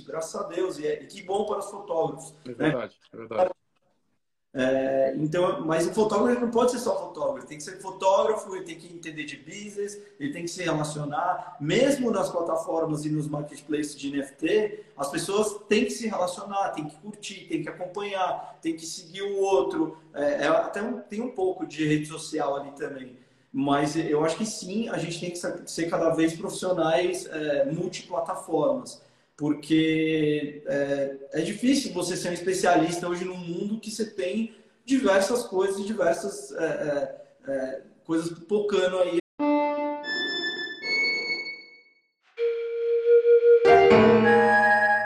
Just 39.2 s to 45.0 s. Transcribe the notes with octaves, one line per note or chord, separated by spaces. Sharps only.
D4
A6
C#7
A#4
G4 F5
A#1 A3
D#5 G#5 G#6